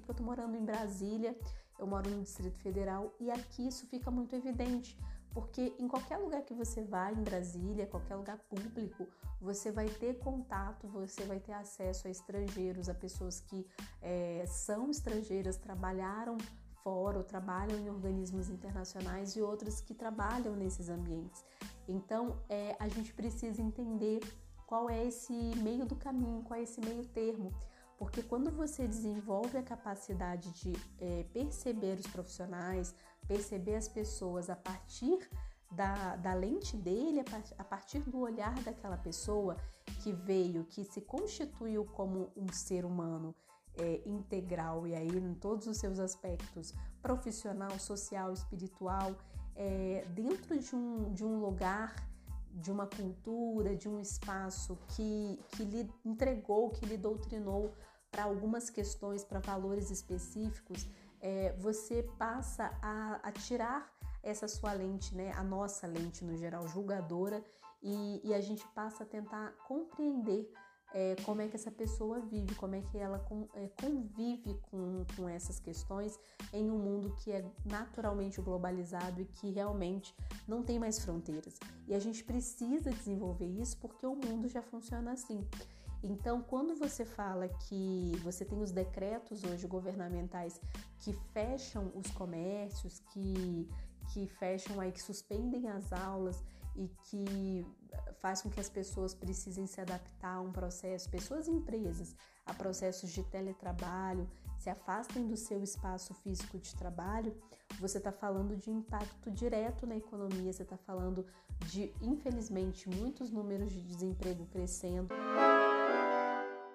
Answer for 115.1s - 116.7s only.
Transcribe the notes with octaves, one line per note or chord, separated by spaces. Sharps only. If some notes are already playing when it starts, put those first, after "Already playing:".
Already playing: A3 C4 A4
D#5
C#4 E4 G#4 E5
D#5
E5
B3 D4 G4 F5
F#5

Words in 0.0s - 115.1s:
porque eu estou morando em Brasília, eu moro no Distrito Federal e aqui isso fica muito evidente porque em qualquer lugar que você vá em Brasília, qualquer lugar público, você vai ter contato, você vai ter acesso a estrangeiros, a pessoas que é, são estrangeiras, trabalharam fora ou trabalham em organismos internacionais e outras que trabalham nesses ambientes. Então, é, a gente precisa entender qual é esse meio do caminho, qual é esse meio termo. Porque quando você desenvolve a capacidade de é, perceber os profissionais, perceber as pessoas a partir da, da lente dele, a partir do olhar daquela pessoa que veio, que se constituiu como um ser humano é, integral e aí em todos os seus aspectos profissional, social, espiritual, é, dentro de um, de um lugar de uma cultura, de um espaço que, que lhe entregou, que lhe doutrinou para algumas questões, para valores específicos, é, você passa a, a, tirar essa sua lente, né, a nossa lente no geral julgadora, e, e a gente passa a tentar compreender é, como é que essa pessoa vive, como é que ela é, convive com, com essas questões em um mundo que é naturalmente globalizado e que realmente não tem mais fronteiras. E a gente precisa desenvolver isso porque o mundo já funciona assim. Então, quando você fala que você tem os decretos hoje governamentais que fecham os comércios, que, que fecham aí, que suspendem as aulas e que faz com que as pessoas precisem se adaptar a um processo, pessoas e empresas, a processos de teletrabalho, se afastem do seu espaço físico de trabalho, você está falando de impacto direto na economia, você está falando de, infelizmente, muitos números de desemprego crescendo,